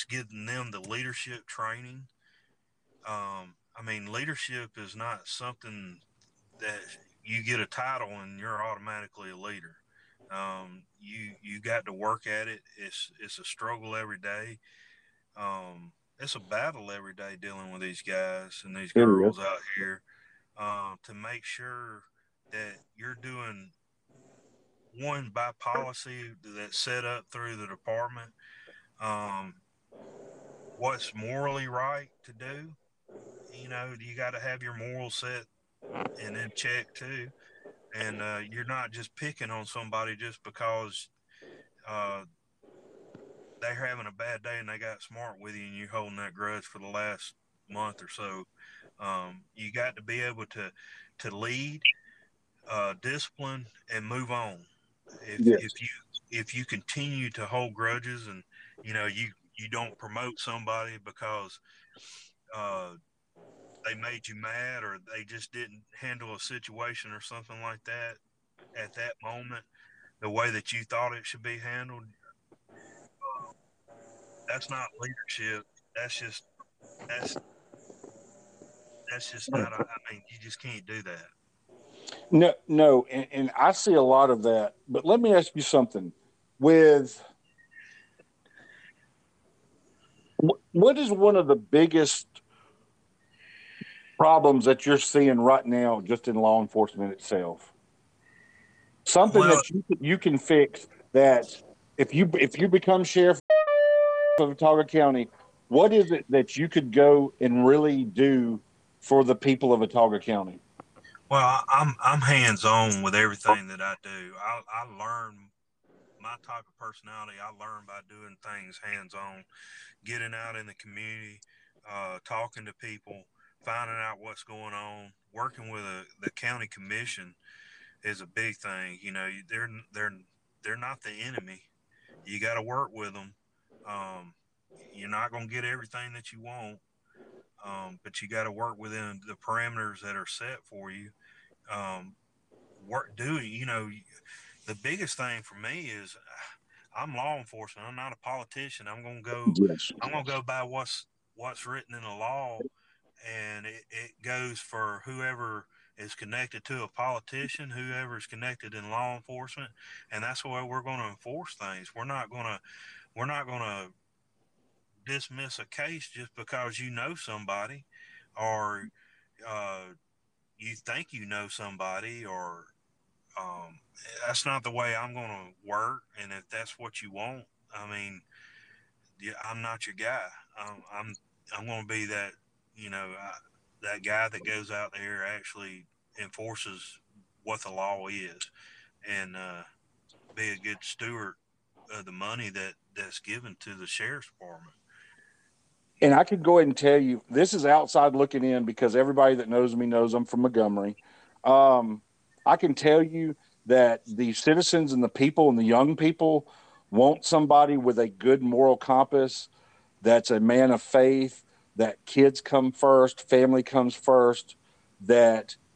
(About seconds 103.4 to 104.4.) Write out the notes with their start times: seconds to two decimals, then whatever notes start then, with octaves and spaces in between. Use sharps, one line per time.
103.50 D#5
103.67 D5